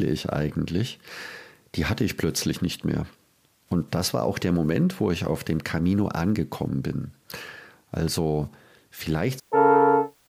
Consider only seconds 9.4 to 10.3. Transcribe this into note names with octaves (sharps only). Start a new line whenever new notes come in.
C#3 A4 A#4